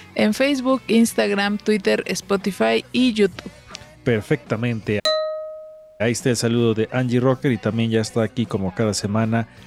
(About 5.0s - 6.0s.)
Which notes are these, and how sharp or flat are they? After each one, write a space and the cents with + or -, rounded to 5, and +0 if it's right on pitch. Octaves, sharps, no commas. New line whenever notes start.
D#5 +0 D#6 +30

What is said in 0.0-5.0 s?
en Facebook, Instagram, Twitter, Spotify y YouTube. perfectamente.